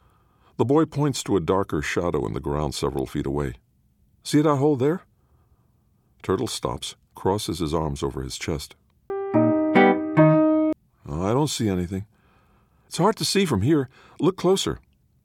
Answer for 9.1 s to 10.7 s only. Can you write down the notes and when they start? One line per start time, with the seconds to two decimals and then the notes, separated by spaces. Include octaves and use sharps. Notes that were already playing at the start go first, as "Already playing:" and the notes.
Already playing: G4
9.34 A#2 D#4
9.75 G3 B3 G4
10.17 D#3 D#4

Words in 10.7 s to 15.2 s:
I don't see anything. It's hard to see from here. Look closer.